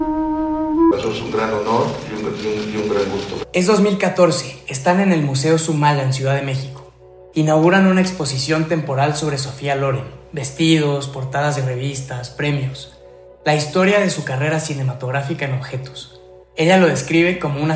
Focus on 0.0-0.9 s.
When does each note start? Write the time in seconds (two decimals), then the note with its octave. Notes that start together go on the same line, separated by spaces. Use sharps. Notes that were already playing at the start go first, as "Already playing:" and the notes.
Already playing: D#4
0.76 E4